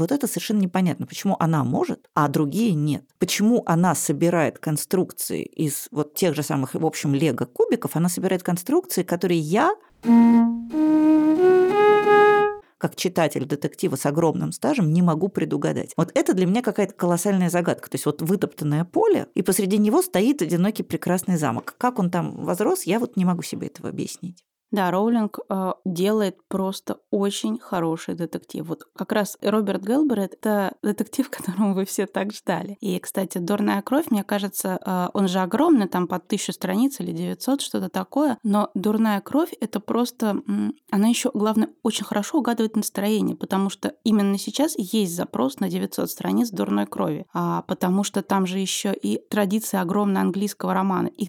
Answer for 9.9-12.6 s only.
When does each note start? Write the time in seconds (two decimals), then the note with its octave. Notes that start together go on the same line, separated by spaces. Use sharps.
10.06 A#3
10.74 D#4
11.40 F#4
11.74 G#4
12.07 G#4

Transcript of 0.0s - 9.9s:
вот это совершенно непонятно, почему она может, а другие нет. Почему она собирает конструкции из вот тех же самых, в общем, лего-кубиков, она собирает конструкции, которые я